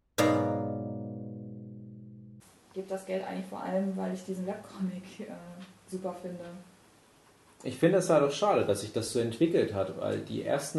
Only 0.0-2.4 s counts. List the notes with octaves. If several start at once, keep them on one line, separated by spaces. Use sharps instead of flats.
G#2 B2 F#3 D5 F5 A#5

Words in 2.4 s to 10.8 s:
gebe das Geld eigentlich vor allem, weil ich diesen Webcomic äh, super finde. Ich finde es halt auch schade, dass sich das so entwickelt hat, weil die ersten